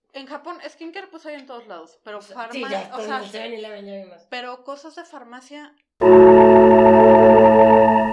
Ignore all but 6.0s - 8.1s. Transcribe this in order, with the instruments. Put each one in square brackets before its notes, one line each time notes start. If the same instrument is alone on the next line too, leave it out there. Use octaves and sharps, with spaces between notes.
[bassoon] A2 [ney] A3 [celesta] F#4 [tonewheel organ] A5 A#5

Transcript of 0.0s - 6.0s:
En Japón, skincare pues hay en todos lados, pero sí, farmacia, ya, o sea, el 7-Eleven ya vimos. pero cosas de farmacia,